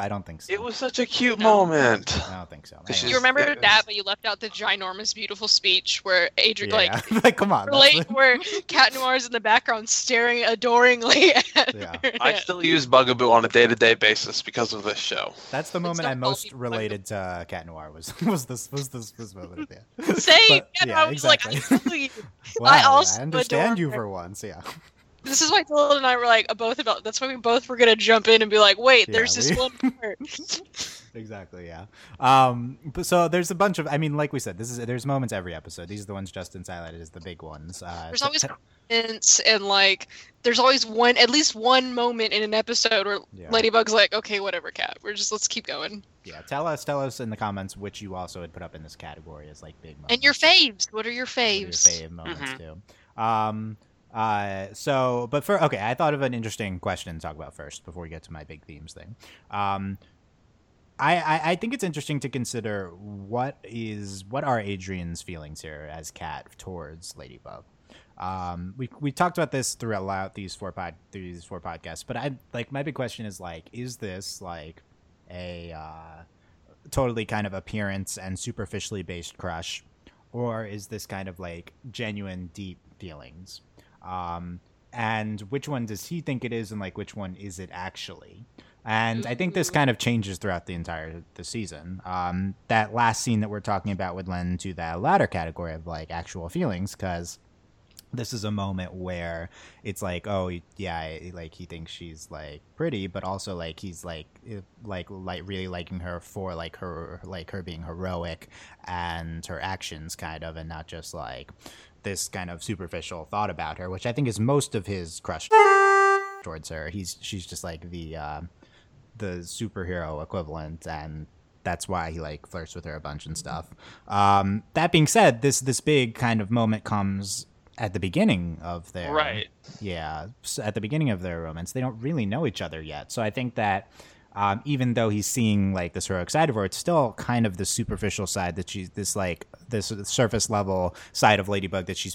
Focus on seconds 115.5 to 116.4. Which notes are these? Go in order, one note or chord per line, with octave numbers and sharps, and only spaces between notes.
A4
G#4
G4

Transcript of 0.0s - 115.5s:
I don't think so. It was such a cute No. moment. I don't think so. This You remember was- that, but you left out the ginormous, beautiful speech where Adrien, yeah, like, like come on. that's relate the- where Cat Noir's in the background staring adoringly at Yeah. I still use Bugaboo on a day-to-day basis because of this show. That's the moment I most called related to uh, Cat Noir was was this was this this moment at the end. Same. But, and yeah, I was like, I exactly. Wow, I also understand adore you her. for once. Yeah. This is why Dylan and I were like both about. That's why we both were gonna jump in and be like, wait, Yeah, there's this one part. exactly. Yeah. Um. But so there's a bunch of. I mean, like we said, this is there's moments every episode. These are the ones Justin's highlighted as the big ones. Uh, There's always t- comments and like there's always one at least one moment in an episode where Yeah. Ladybug's like, okay, whatever, cat. We're just let's keep going. yeah. Tell us. Tell us in the comments which you also had put up in this category as like big moments. And your faves. What are your What are your faves? fave moments Mhm. too. Um. Uh. So, but for okay, I thought of an interesting question to talk about first before we get to my big themes thing. Um. I, I, I think it's interesting to consider what is what are Adrien's feelings here as Cat towards Ladybug. Um, we we talked about this throughout these four pod these four podcasts, but I like my big question is like, is this like a uh, totally kind of appearance and superficially based crush, or is this kind of like genuine deep feelings? Um, and which one does he think it is, and like which one is it actually? And I think this kind of changes throughout the entire the season. Um, that last scene that we're talking about would lend to that latter category of like actual feelings because this is a moment where it's like oh yeah like he thinks she's like pretty but also like he's like eh, like like really liking her for like her like her being heroic and her actions kind of and not just like this kind of superficial thought about her which i think is most of his crush